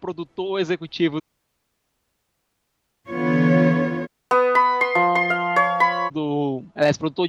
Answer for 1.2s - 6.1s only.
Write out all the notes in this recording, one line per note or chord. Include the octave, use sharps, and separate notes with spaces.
D3 E3 B3 F4 C#5
B3
B5
C6
F3
C6
F5
C#5
B5